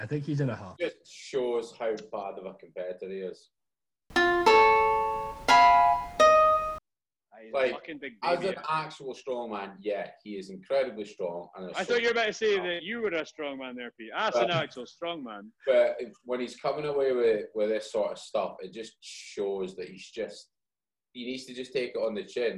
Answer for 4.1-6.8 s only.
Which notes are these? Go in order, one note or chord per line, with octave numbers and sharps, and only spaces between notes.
F4
A4 C#5
F5 G#5 B5
D#5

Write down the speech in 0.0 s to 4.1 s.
I think he's in a huff. Just shows how bad of a competitor he is.